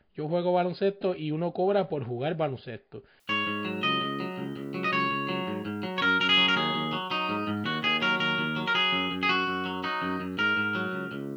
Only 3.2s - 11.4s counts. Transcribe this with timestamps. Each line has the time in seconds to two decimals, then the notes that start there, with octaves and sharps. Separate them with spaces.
3.29 G#2 C#5
3.47 G#2
3.65 F#3
3.83 C#2 D#5
4.01 C#2
4.20 F#3
4.38 C#2
4.56 C#2
4.74 F#3
4.84 D#5
4.92 C#2 C#5
5.11 C#2
5.29 F#3
5.47 G#2
5.65 G#2
5.83 F#3
5.98 C#5
6.01 F#2 A#4
6.20 F#2 A#4
6.29 G#4
6.38 F#3
6.48 A#4
6.56 D#2 G#4
6.74 D#2
6.93 F#3
7.10 F#3 D#4
7.29 G#2
7.47 G#2
7.65 D#2 F#4
7.83 D#2 G#4
8.02 F#3 A#4
8.20 D#2 A#4
8.38 D#2
8.56 F#3
8.68 A#4
8.74 F#3 G#4
8.92 F#2
9.11 F#2
9.23 G#4
9.29 F#2 F#4
9.47 F#2
9.65 F#3
9.84 F#3 D#4
10.02 F#2
10.20 F#2
10.38 G#2 A#4
10.57 G#2
10.75 F#3
10.93 C#2
11.11 C#2